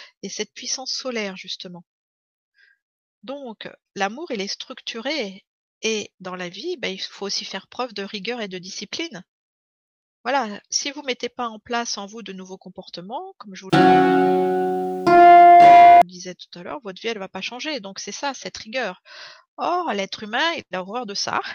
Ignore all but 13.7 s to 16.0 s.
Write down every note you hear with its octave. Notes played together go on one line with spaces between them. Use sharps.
F#3 C#4 F#4
F4
B4 C#5 F5